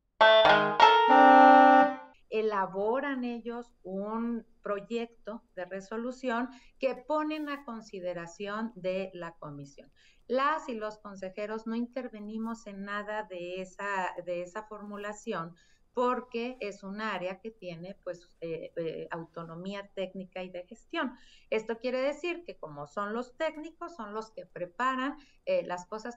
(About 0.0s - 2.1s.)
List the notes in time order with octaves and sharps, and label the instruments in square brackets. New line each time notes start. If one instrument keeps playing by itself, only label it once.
[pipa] A3
D#3 G#3
A4 A#4
[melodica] C4 D4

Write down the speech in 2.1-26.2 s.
elaboran ellos un proyecto de resolución que ponen a consideración de la comisión. Las y los consejeros no intervenimos en nada de esa, de esa formulación, porque es un área que tiene pues eh, eh, autonomía técnica y de gestión. Esto quiere decir que como son los técnicos, son los que preparan eh, las cosas